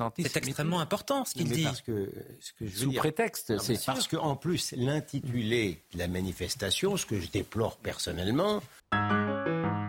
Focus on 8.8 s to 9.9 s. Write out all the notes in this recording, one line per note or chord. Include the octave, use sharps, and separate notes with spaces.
G#2 E6 G#6
G#3 D6 F#6
C#4
E3
G#2